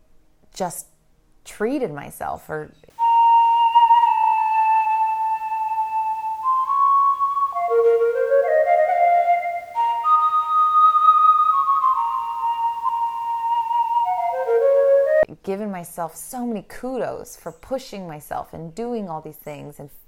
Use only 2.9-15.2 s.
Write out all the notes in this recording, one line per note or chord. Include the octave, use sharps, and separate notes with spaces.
A#5
A#5
A5
A5
A5
C6
C#6
F5
A#4
A#4
A#4
C5
C#5
F5
D#5
F5
D#5
F#5
F5
A#5
D#6
D#6
C#6
C#6
C6
A#5
C6
A#5
F#5
F5
C5
A#4
C#5
D#5